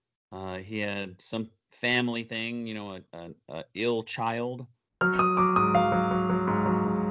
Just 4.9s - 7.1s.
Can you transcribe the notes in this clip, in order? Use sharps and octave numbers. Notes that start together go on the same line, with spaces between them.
F#3 F6
F#3 D#6
F#3 D6
G#2 D#6
F#3 F5
F#3
F#3
F#3
G#2
F#3
G#2